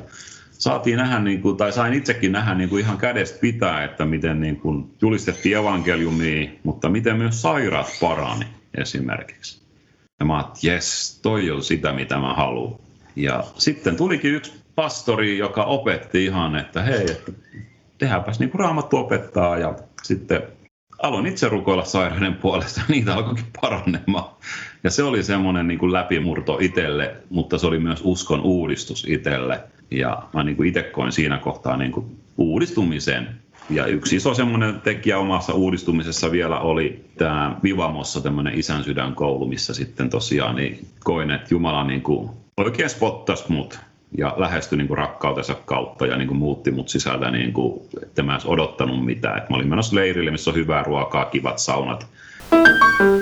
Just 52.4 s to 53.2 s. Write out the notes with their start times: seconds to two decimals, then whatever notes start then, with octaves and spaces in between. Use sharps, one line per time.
52.52 E4
52.65 G6
52.81 C#6
53.00 G3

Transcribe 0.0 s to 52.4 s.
Ja saatiin nähdä, niin kuin, tai sain itsekin nähdä niin kuin ihan kädestä pitää, että miten niin kuin julistettiin evankeliumia, mutta miten myös sairaat parani esimerkiksi. Ja mä että jes, toi on sitä, mitä mä haluan. Ja sitten tulikin yksi pastori, joka opetti ihan, että hei, että tehdäänpäs niin kuin raamattu opettaa. Ja sitten aloin itse rukoilla sairaiden puolesta, niitä alkoikin paranemaan. Ja se oli semmoinen niin kuin läpimurto itselle, mutta se oli myös uskon uudistus itselle. Ja mä niin kuin itse koin siinä kohtaa niin kuin uudistumisen. Ja yksi iso semmoinen tekijä omassa uudistumisessa vielä oli tämä Vivamossa tämmöinen isän sydänkoulu, missä sitten tosiaan niin koin, että Jumala niin kuin oikein spottasi mut ja lähestyi niin kuin rakkautensa kautta ja niin kuin muutti mut sisältä, niin kuin, että mä en odottanut mitään. Et mä olin menossa leirille, missä on hyvää ruokaa, kivat saunat,